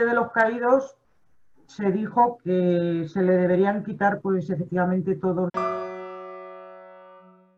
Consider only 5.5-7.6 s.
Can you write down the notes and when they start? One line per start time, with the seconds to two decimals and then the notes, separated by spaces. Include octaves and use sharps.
5.54 F#3 E5 D6